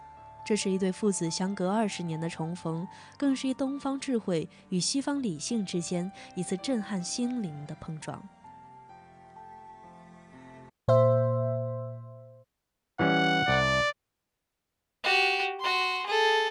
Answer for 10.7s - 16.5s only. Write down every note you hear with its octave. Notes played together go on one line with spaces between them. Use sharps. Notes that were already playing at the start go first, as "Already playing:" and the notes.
A#2 C5 E5
E3 G3 C#4 F#5
C2 D5
F#4 G4
F#4 C6
G#4 A4